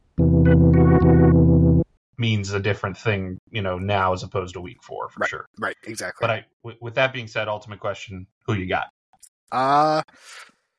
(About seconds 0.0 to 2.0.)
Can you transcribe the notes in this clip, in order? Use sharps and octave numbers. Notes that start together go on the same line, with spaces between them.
E2 C3 E3
B4
F#4
E2 C3 E3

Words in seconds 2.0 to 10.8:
means a different thing, you know, now as opposed to week four for right, sure. Right, exactly. But I, w- with that being said, ultimate question: Who you got? Uh